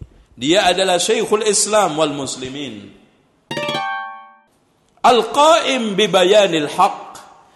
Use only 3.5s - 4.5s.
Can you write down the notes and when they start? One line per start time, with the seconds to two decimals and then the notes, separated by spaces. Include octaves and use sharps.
3.51 A#5
3.57 D5
3.63 A5
3.68 C#6
3.74 G5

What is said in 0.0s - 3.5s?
Dia adalah Syekhul Islam wal Muslimin.